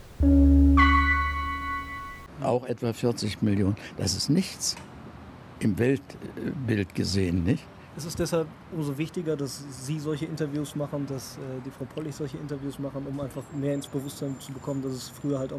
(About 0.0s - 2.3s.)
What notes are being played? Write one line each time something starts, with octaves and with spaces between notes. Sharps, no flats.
D2 C#4
C#6 F#6 B6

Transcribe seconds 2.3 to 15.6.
auch etwa 40 Millionen. Das ist nichts im Weltbild gesehen, nicht? ist es deshalb umso wichtiger, dass Sie solche Interviews machen, dass äh, die Frau Pollich solche Interviews machen, um einfach mehr ins Bewusstsein zu bekommen, dass es früher halt auch